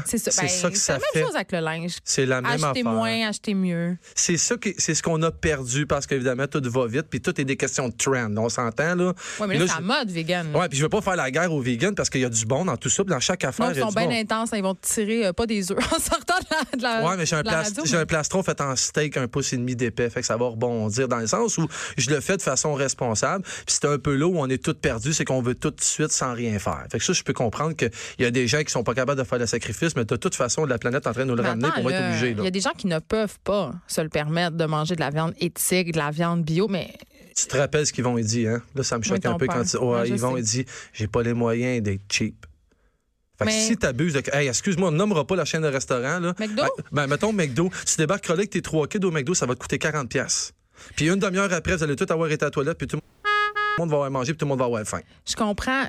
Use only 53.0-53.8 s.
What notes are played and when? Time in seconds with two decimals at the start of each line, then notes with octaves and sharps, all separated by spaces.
53.25 G#4
53.56 G#4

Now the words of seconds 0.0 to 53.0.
c'est ça. Ben, ça que c'est ça la même fait. chose avec le linge. C'est la même Acheter affaire. moins, acheter mieux. C'est ça qui, c'est ce qu'on a perdu parce qu'évidemment tout va vite puis tout est des questions de trend. On s'entend là. Ouais, mais Puis là, là, c'est la mode vegan. Ouais, puis je veux pas faire la guerre aux vegans parce qu'il y a du bon dans tout ça, dans chaque affaire Non, il ils sont bien bon. intenses. hein, Ils vont te tirer euh, pas des œufs en sortant de la, de la Ouais, mais j'ai un, mais- plastron fait en steak un pouce et demi d'épais, fait que ça va rebondir dans le sens où je le fais de façon responsable. Puis c'est un peu là où on est tous perdus, c'est qu'on veut tout de suite sans rien faire. Fait que ça, je peux comprendre qu'il y a des gens qui sont pas capables de faire le sacrifice, mais de toute façon, la planète est en train de nous le Mais ramener, attends, va être là, obligé. Il y a des gens qui ne peuvent pas se le permettre de manger de la viande éthique, de la viande bio, mais Tu te rappelles ce qu'ils vont et dit, hein? Là, ça me choque Oui, un peu père. quand ils, ouais, sais. et dit, j'ai pas les moyens d'être cheap. Fait que Mais- si t'abuses de. Hey, excuse-moi, on nommera pas la chaîne de restaurant, là. McDo? Ah, Ben, mettons McDo. Tu débarques avec tes trois kids au McDo, ça va te coûter 40$. Puis une demi-heure après, vous allez tout avoir été à la toilette, puis tout le